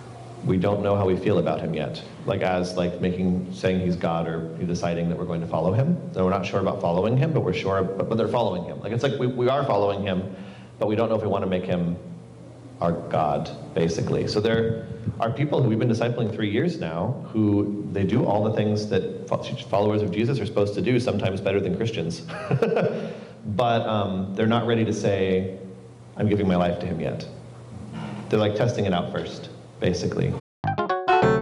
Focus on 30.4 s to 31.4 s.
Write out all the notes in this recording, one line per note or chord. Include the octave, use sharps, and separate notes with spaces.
G#1 G5
G#3 F4
F#4 C#5
F4 F#4 A4
D2 C3 F#3 A3